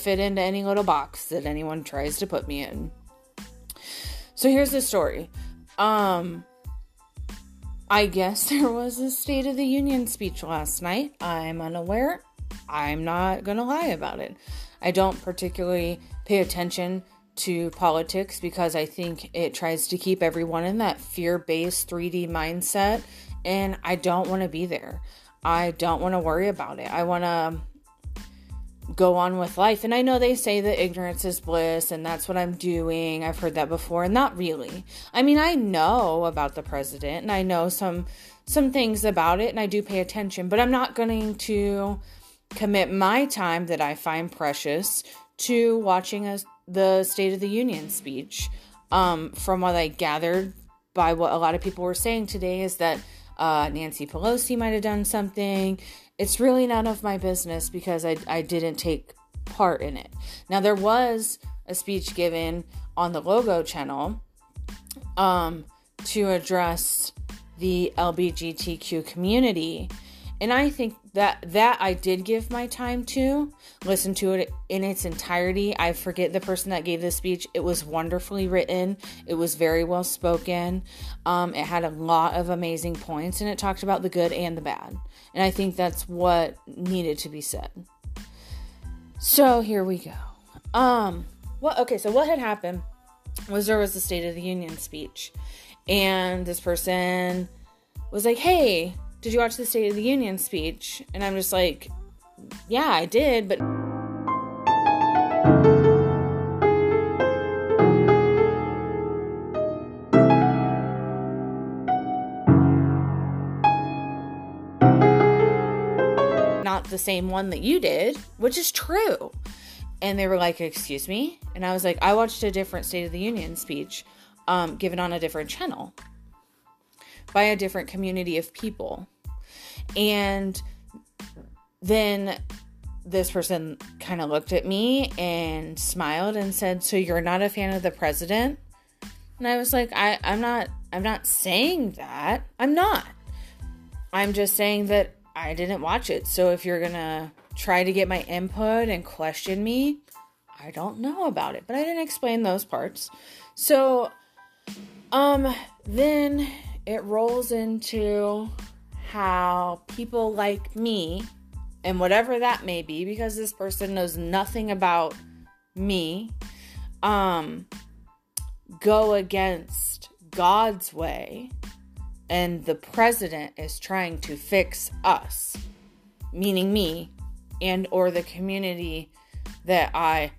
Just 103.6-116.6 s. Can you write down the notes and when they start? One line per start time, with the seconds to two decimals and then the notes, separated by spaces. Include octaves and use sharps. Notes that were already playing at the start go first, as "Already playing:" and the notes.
Already playing: A1 C4 D#4
104.27 C6
104.67 A5
104.86 G#5
105.01 A5
105.15 F#5
105.30 E5
105.44 F#1 E2 C#3 E3 A3 D#5
105.64 A4
105.84 A4
106.62 G#4
106.91 A4
107.20 C5
107.70 A4
107.79 E1 E2 D#3 F#3 G#4
108.08 G#4
108.37 A4
109.54 D#5
110.13 C2 C3 E3 A3 E5
110.30 G#5
110.41 F#5
111.88 F#5
112.47 F#1 F#2 C#3 E3
113.64 G#5
114.81 C2 C3 E3 C4 D#4 F#5
115.01 G#4
115.20 G#4
115.39 A4
115.98 C5
116.18 C#5
116.31 E5
116.37 D#5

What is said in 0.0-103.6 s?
fit into any little box that anyone tries to put me in. So here's the story. Um I guess there was a State of the Union speech last night. I'm unaware. I'm not going to lie about it. I don't particularly pay attention to politics because I think it tries to keep everyone in that fear based 3D mindset, and I don't want to be there. I don't want to worry about it. I want to go on with life. And I know they say that ignorance is bliss and that's what I'm doing. I've heard that before and not really. I mean, I know about the president and I know some some things about it and I do pay attention, but I'm not going to commit my time that I find precious to watching a, the State of the Union speech. Um, from what I gathered by what a lot of people were saying today is that uh, Nancy Pelosi might have done something it's really none of my business because I, I didn't take part in it. Now, there was a speech given on the Logo channel um, to address the LBGTQ community. And I think that that I did give my time to listen to it in its entirety. I forget the person that gave the speech. It was wonderfully written. It was very well spoken. Um, it had a lot of amazing points, and it talked about the good and the bad. And I think that's what needed to be said. So here we go. Um, what? Okay, so what had happened was there was the State of the Union speech, and this person was like, "Hey." Did you watch the State of the Union speech? And I'm just like, yeah, I did, but